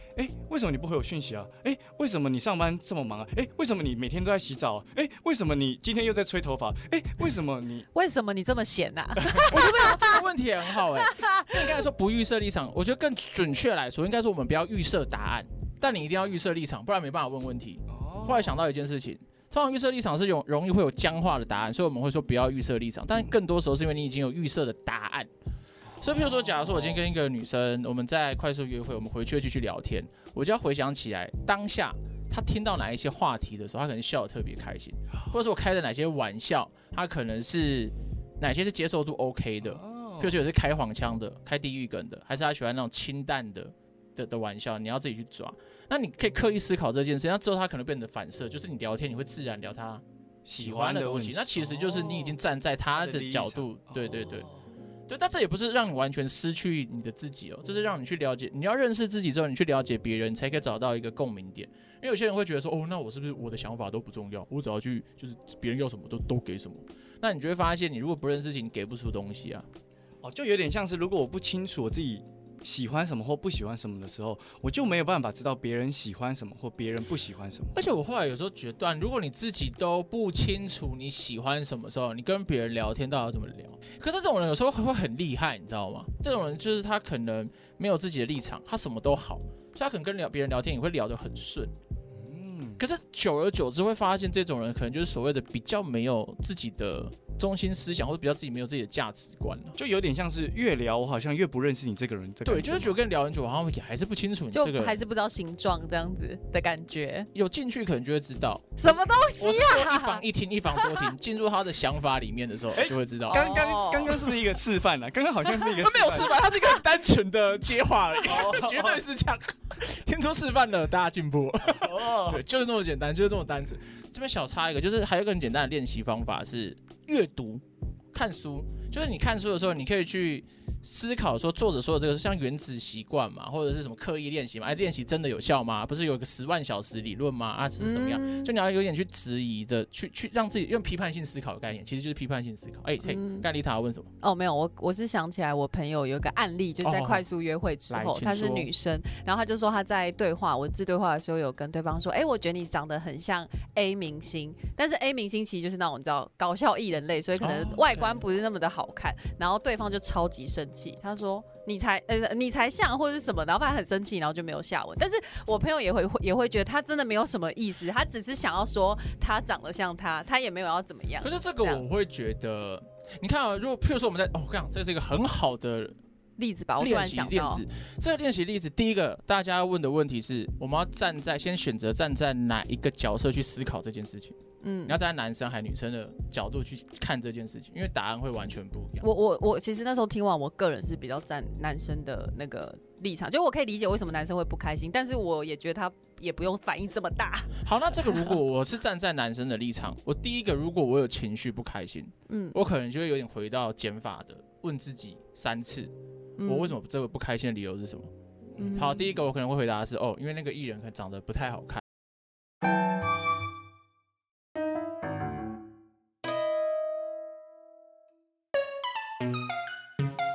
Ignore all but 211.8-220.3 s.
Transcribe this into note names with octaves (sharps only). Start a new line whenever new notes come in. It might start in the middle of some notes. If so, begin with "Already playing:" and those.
E3 F#3 G5 A5
G2 D6
D#4
E4
G#1
D2
A2
E4 D#5
C#5
B5
A5
B2
D#6
F5
F#6
C#3
F5